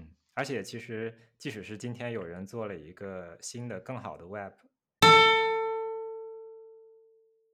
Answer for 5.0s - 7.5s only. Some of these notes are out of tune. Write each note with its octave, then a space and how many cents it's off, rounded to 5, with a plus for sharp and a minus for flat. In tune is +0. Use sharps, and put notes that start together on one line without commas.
A4 +25